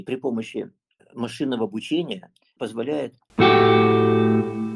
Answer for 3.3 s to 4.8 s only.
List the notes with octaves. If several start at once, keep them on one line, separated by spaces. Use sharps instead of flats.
A2 A3 F#4 G4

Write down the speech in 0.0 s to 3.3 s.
при помощи машинного обучения позволяет